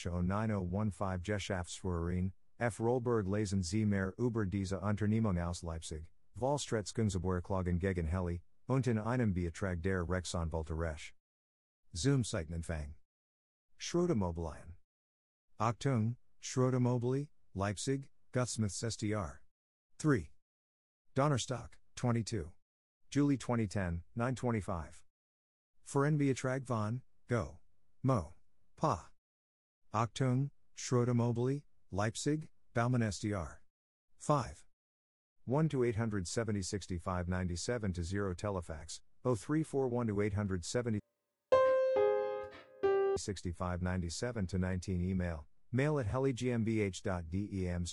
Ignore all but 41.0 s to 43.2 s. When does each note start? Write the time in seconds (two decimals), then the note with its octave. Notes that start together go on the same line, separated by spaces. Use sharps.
41.52 C5
41.96 G#4
42.83 G4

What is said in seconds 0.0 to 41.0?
09015 Geschäftsführerin, F. Rollberg Lesen Sie mehr über diese Unternehmung aus Leipzig, Vollstretzungsgeborklagen gegen Heli, und in einem Betrag der Rechtsanwälte Resch. Zoom Seitenempfang. Schrottimmobilien. Achtung, Schrottimmobilie, Leipzig, Gutsmiths SDR. 3. Donnerstock, 22. Julie 2010, 925. Foren Beatrag von, Go. Mo. Pa. Achtung, Schrottimmobilie, Leipzig, Baumann SDR. 5. 1 to 870 65 97 to 0 Telefax, 0341 to 870